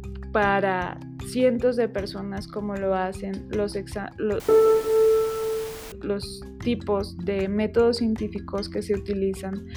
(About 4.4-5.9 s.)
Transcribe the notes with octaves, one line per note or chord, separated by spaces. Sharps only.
A4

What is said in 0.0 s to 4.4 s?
para cientos de personas como lo hacen los,